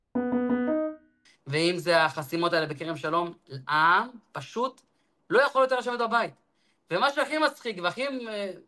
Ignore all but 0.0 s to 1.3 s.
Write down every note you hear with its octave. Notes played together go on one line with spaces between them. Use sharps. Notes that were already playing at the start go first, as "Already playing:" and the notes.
B3
B3
B3
D#4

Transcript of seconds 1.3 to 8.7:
ואם זה החסימות האלה בכרם שלום, העם פשוט לא יכול יותר לשבת בבית. ומה שהכי מצחיק והכי, אה,